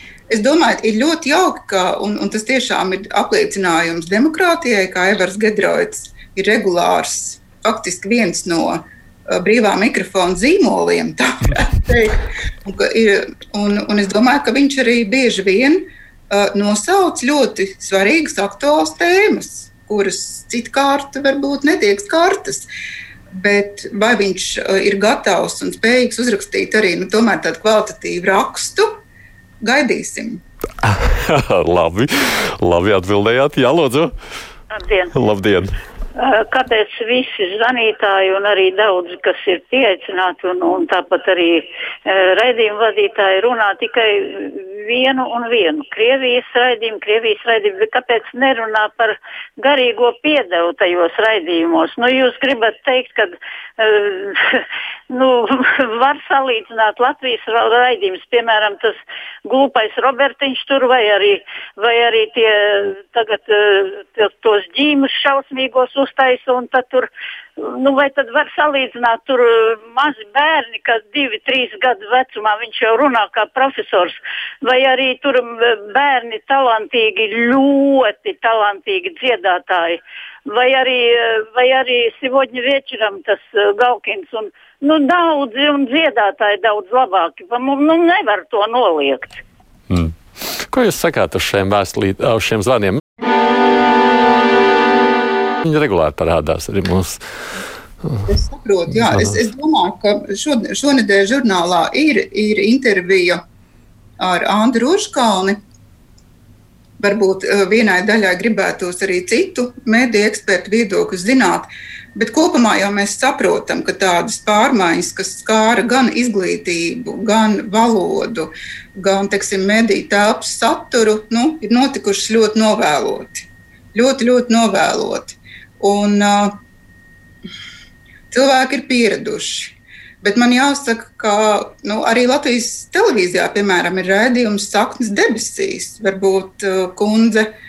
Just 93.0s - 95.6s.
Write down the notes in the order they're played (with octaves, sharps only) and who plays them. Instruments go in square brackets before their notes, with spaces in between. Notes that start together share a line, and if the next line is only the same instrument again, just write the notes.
[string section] A#3 B3 D4 G4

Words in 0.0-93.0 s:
Es domāju, ir ļoti jauki, ka, un, un tas tiešām ir apliecinājums demokrātijai, ka Aivars Gedroits ir regulārs, faktiski viens no uh, brīvā mikrofona zīmoliem. Un, un, un es domāju, ka viņš arī bieži vien uh, nosauc ļoti svarīgas aktuālas tēmas, kuras citkārt varbūt netiek skartas. Bet vai viņš uh, ir gatavs un spējīgs uzrakstīt arī nu, tādu kvalitatīvu rakstu, Gaidīsim! labi, labi atbildējāt. Jā, lūdzu! Labdien! Labdien. kāpēc visi zvanītāji un arī daudzi, kas ir pieaicināti un, un tāpat arī raidījumu vadītāji runā tikai vienu un vienu. Krievijas raidījumu, Krievijas raidījumu, bet kāpēc nerunā par garīgo piedevu tajos raidījumos? Nu, jūs gribat teikt, ka uh, nu, var salīdzināt Latvijas raidījumus, piemēram, tas glupais Robertiņš tur vai arī, vai arī tie tagad tie, tos ģīmus šausmīgos uztaisa un tad tur Nu, vai tad var salīdzināt tur uh, mazi bērni, kas divi, trīs gadu vecumā viņš jau runā kā profesors, vai arī tur bērni talantīgi, ļoti talantīgi dziedātāji, vai arī, uh, vai arī Sivodņa Viečeram tas Galkins un nu, daudzi un dziedātāji daudz labāki. Nu, nevar to noliegt. Hmm. Ko jūs sakāt uz šiem, vēstulīt, uz šiem zvaniem?